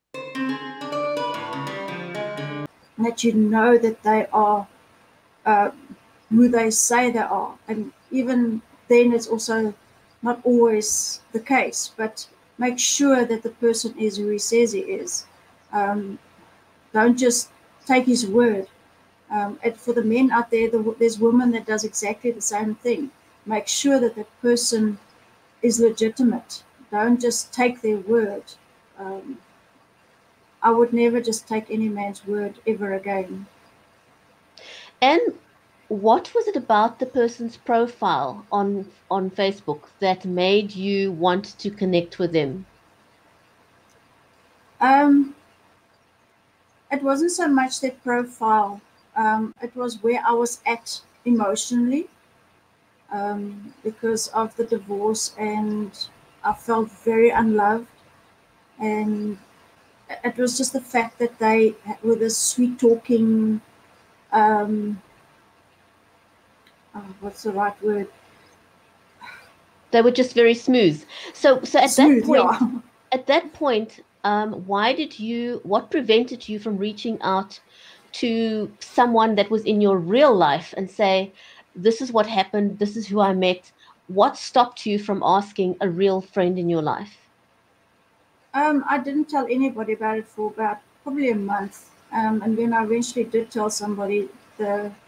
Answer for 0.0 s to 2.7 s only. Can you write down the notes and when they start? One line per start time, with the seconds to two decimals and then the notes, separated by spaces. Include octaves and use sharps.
0.14 C5
0.35 C4
0.49 G#4
0.81 D4
0.92 D5
1.17 B4
1.34 A2
1.53 C#3
1.67 G3
1.88 F3
2.15 G#3
2.37 D3